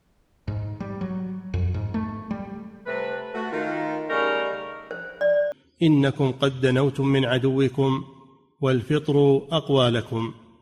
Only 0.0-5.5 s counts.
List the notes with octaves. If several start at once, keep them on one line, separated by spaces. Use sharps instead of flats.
G#2
G3
F#3
F2
G#2
A3
G3
C3 A3 C4 B4
A3 F#4
D#3 F4
C#3 G3 A3 D#4 A#4
C5
D5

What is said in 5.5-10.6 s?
إنكم قد دنوتم من عدوكم والفطر أقوى لكم.